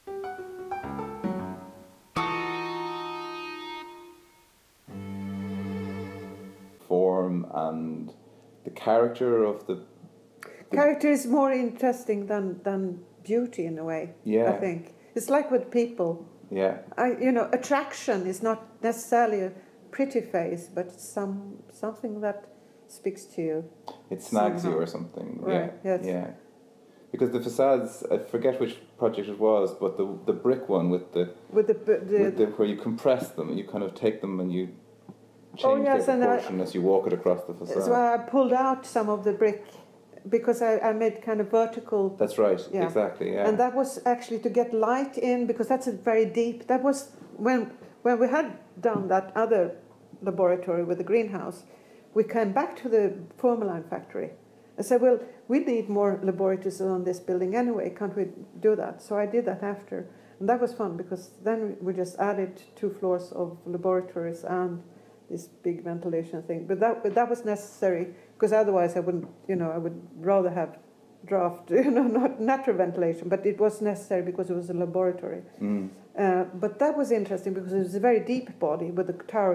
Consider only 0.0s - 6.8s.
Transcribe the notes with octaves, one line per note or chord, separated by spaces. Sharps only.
G4
F#5
F#4
F#4
G5
C#2
A4
F#3
F#2
E3 D#4 F4 F#4 A4 C#6 D#6
G2 A4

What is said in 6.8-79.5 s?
form and the character of the. character is more interesting than, than beauty in a way. Yeah. I think it's like with people. Yeah, I, you know, attraction is not necessarily a pretty face, but some something that speaks to you. it snags you or something. Right, Yeah, yes. yeah. Because the facades, I forget which project it was, but the the brick one with the, With the, the, with the where you compress them, and you kind of take them and you oh, change Oh, yes, their and I- proportion as you walk it across the facade. so I pulled out some of the brick because I, I made kind of vertical That's right. Yeah. Exactly. Yeah. And that was actually to get light in because that's a very deep. That was when when we had done that other laboratory with the greenhouse. We came back to the formalin factory. and said, "Well, we need more laboratories on this building anyway. Can't we do that?" So I did that after, and that was fun because then we just added two floors of laboratories and this big ventilation thing. But that but that was necessary because otherwise I wouldn't. You know, I would rather have draft, you know, not natural ventilation, but it was necessary because it was a laboratory. Mm. Uh, but that was interesting because it was a very deep body with a tower